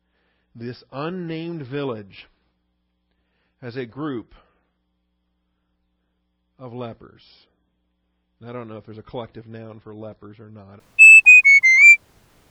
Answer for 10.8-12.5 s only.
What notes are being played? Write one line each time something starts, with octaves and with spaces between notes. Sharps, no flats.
E7
D#7
C#7
C7
C#7
D7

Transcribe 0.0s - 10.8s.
This unnamed village has a group of lepers. I don't know if there's a collective noun for lepers or not.